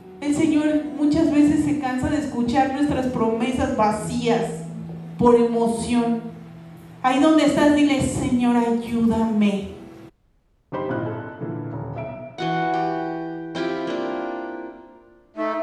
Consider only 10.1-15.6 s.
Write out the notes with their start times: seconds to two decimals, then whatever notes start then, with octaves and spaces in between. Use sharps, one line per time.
10.72 G1 D#4 G4 C5 B5
10.89 G#1 A#2 E4 D#5 F#6
11.06 A4
11.41 A#2 D3 E3
11.73 D#1
11.96 B1 E5 D7
12.38 E3 F#4 F#5
12.74 G4
13.55 C4 E4 F4 G4
13.87 A#3 D4
15.36 A3 D#4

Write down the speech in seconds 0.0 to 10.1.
El Señor muchas veces se cansa de escuchar nuestras promesas vacías por emoción. Ahí donde estás, dile, Señor, ayúdame.